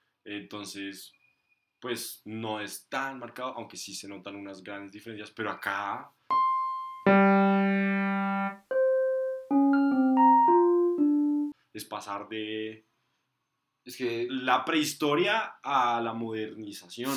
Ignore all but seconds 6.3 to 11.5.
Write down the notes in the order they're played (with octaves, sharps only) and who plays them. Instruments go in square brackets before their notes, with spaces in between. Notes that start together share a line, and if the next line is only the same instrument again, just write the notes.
[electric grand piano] C6
G3
[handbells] C5
C#4
F6
C4
A#5
F4
D4